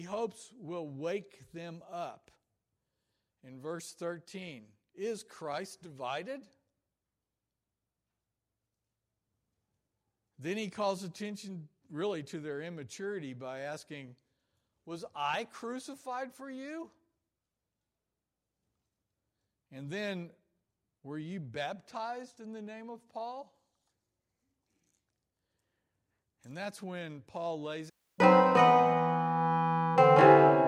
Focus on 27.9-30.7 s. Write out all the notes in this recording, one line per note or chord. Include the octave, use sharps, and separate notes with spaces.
F#3 C4 D#4 B4
E3 B3 D#5 F#5
D3 C4
C3 E3 C#4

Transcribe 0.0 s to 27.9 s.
hopes will wake them up. In verse 13, is Christ divided? Then he calls attention really to their immaturity by asking, Was I crucified for you? And then were you baptized in the name of Paul? And that's when Paul lays